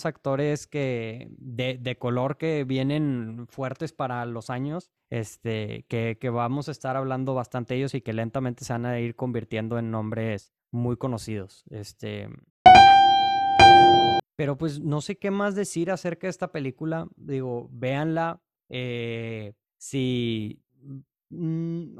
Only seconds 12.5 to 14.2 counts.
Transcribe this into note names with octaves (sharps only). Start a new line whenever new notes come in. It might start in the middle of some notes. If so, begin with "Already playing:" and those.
F#5
G5
G5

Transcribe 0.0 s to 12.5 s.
actores que de, de color que vienen fuertes para los años, este, que, que, vamos a estar hablando bastante ellos y que lentamente se van a ir convirtiendo en nombres muy conocidos. Este,